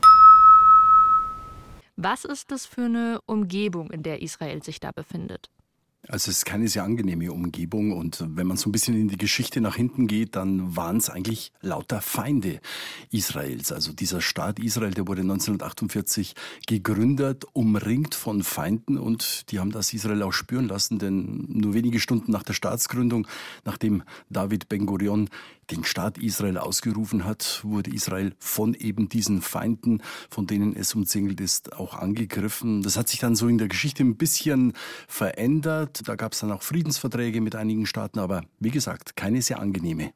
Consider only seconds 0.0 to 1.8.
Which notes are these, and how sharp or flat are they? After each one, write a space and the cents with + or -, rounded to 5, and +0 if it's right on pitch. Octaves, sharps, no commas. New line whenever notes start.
E6 -35